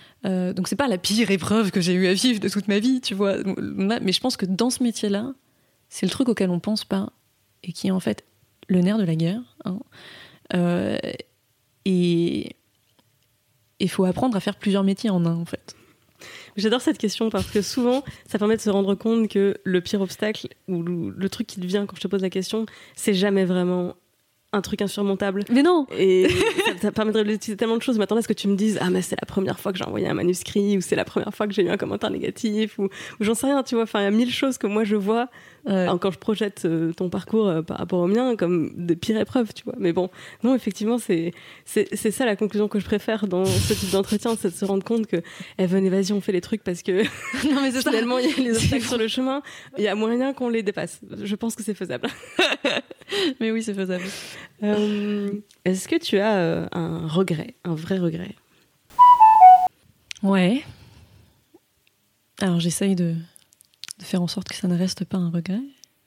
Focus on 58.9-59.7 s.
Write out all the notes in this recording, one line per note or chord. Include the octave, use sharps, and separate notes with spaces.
B5
A5
F#5